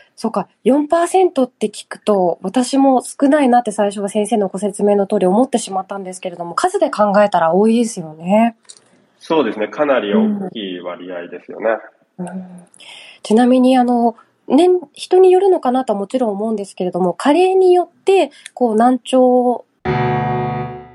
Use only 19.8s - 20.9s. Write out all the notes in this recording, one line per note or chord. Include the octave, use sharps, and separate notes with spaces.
D2 B2